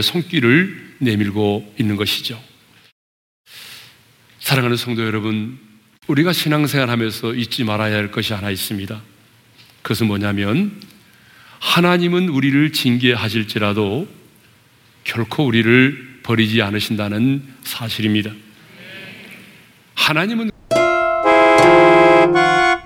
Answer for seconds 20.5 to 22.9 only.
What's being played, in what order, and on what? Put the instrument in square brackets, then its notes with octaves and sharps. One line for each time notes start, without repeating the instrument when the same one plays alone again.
[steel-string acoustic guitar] F4 E5
[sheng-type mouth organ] E4 G#4 C5
[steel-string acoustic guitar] D#3 F3
[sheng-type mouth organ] F4 F#5 C#6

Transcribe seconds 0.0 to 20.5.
손길을 내밀고 있는 것이죠. 사랑하는 성도 여러분, 우리가 신앙생활 하면서 잊지 말아야 할 것이 하나 있습니다. 그것은 뭐냐면, 하나님은 우리를 징계하실지라도 결코 우리를 버리지 않으신다는 사실입니다. 하나님은